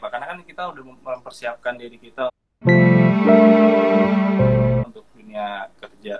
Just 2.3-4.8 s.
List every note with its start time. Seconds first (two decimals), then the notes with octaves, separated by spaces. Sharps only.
2.65 C3 F3 G3 A3 B6
3.25 D4 A#4 E5
4.39 G#1 B2 C5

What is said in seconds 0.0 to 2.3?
pak karena kan kita udah mempersiapkan diri kita